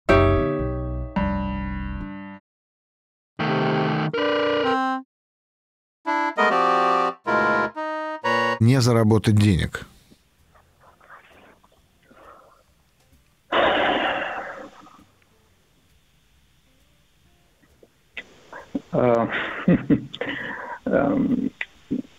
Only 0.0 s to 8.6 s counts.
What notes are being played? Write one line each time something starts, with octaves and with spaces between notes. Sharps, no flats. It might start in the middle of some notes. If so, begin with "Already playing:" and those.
F#1 C2 D#4 G4 C#5 E5
D3 B3
B1
F1 C2 G2
D4
C3 D#3 A3
D4 A#4 B4
C4
D4 E4
G#3 A3 B3 A#4 D#5
F3 C4 F#4 G4 D5
D2 B2 G#3 E4 F4 A#4
D#4
A#2 B4 C#5 A#5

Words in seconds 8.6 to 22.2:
не заработать денег? Эм,